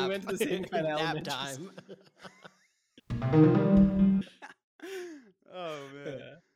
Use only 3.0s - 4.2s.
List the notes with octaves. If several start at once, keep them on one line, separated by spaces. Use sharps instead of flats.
A#2
C3
D#3
F3
G3
G3
F3